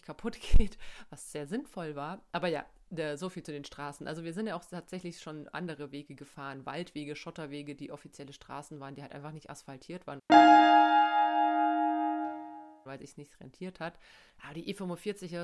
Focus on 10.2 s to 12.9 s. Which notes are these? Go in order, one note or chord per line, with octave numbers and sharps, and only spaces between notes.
D#4 F5 G#5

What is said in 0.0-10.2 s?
kaputt geht, was sehr sinnvoll war. Aber ja, der, so viel zu den Straßen. Also wir sind ja auch tatsächlich schon andere Wege gefahren, Waldwege, Schotterwege, die offizielle Straßen waren, die halt einfach nicht asphaltiert waren,